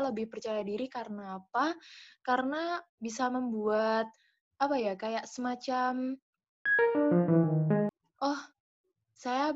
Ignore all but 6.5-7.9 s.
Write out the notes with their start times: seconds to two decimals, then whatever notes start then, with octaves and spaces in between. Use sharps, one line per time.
6.65 G#6
6.79 A#4
6.95 D4
7.11 F3
7.28 E3
7.44 D#3
7.70 G#3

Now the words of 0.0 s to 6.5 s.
lebih percaya diri karena apa? Karena bisa membuat apa ya kayak semacam